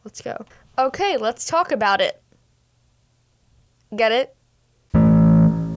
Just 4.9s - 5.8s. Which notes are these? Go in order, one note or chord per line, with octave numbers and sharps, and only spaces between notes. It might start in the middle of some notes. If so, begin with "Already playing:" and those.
E3 A3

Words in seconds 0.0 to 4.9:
let's go. Okay, let's talk about it. Get it?